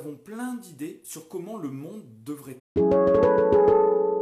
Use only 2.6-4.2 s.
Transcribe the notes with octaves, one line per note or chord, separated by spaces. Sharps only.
F#3 C#4 E4 G#4
C#5
C#5
A4
B4
A4
G#4
A4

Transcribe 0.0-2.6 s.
avons plein d'idées sur comment le monde devrait